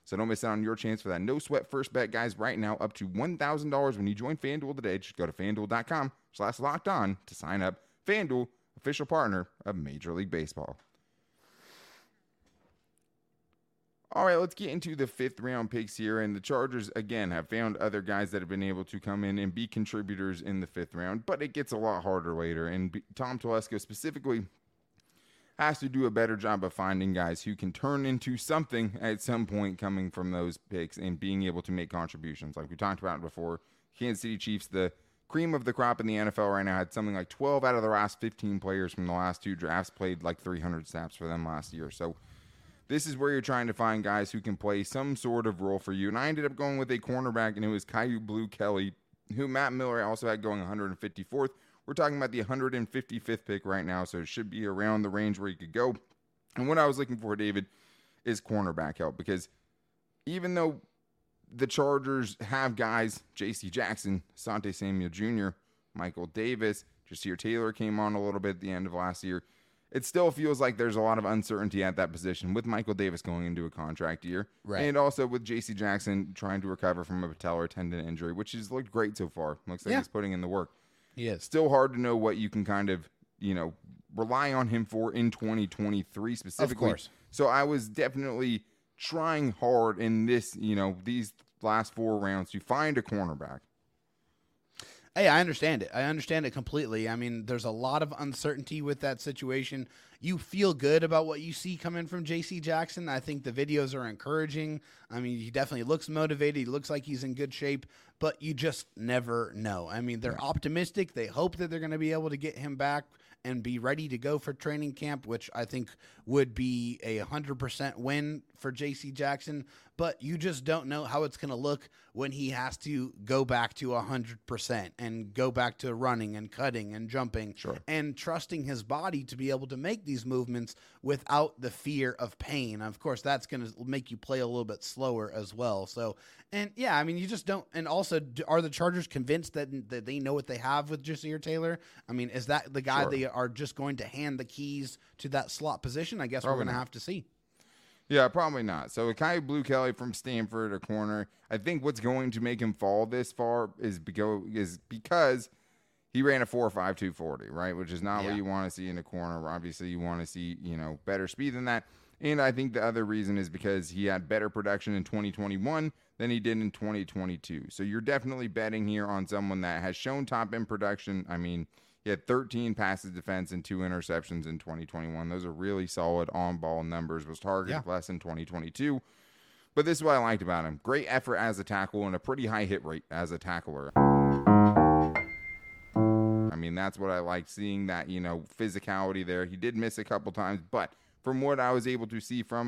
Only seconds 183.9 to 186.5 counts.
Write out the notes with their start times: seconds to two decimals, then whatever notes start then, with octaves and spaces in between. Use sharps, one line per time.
183.96 C#2
184.47 G#2
184.76 D#2
185.15 C7
185.96 A2